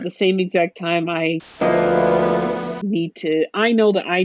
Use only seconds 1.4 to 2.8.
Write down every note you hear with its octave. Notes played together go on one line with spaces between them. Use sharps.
D2 F3 A#3 B3 D4 E4 D#5